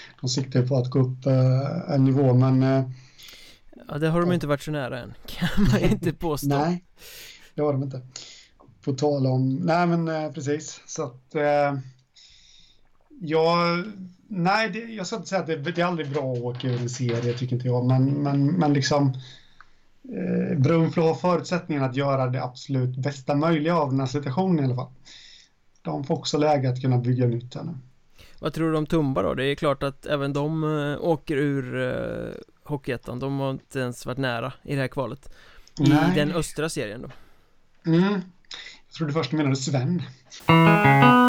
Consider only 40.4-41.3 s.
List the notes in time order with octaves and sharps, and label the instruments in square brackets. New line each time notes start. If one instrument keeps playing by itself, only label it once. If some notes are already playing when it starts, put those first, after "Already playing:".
[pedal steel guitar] E3
G#3
C#3
B3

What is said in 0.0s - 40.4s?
De siktar på att gå upp eh, en nivå men eh, Ja det har de ja. inte varit så nära än kan man inte påstå. Nej, det har de inte. På tal om, nej men eh, precis så att eh, jag Nej, det, jag ska inte säga att det, det, är aldrig bra att åka ur en serie, tycker inte jag. Men, men, men liksom eh, Brunflo har förutsättningen att göra det absolut bästa möjliga av den här situationen i alla fall. De får också läge att kunna bygga nytt här nu. Vad tror du om Tumba då? Det är klart att även de äh, åker ur äh, Hockeyettan. De har inte ens varit nära i det här kvalet. I Nej. den östra serien då. Mm. Jag trodde först du menade Sven.